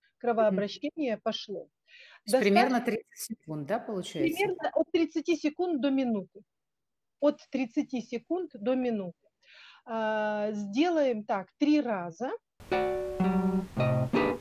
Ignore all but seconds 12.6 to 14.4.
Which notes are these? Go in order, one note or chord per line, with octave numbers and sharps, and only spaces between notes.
F#4 D5 F#5
F#3 G3
A2 C3 D#5
A#3 D4 D#4 G4 G#4 B4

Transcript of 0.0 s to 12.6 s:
Кровообращение mm-hmm. пошло. Достаточно... Примерно 30 секунд, да, получается? Примерно от 30 секунд до минуты. От 30 секунд до минуты. А, сделаем так три раза.